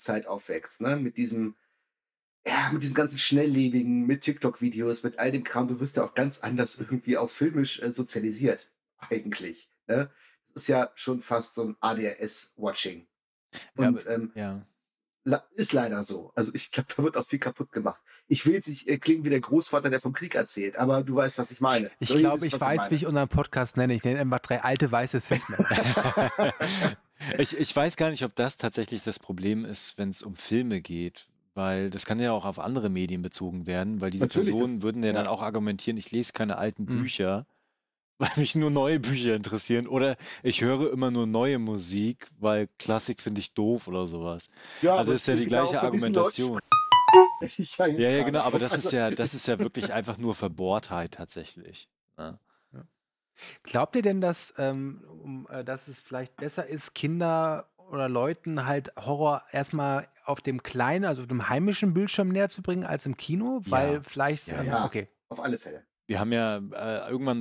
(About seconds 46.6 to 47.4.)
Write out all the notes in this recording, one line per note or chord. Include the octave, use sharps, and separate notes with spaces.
D#6
B5
A5
F#4 A#5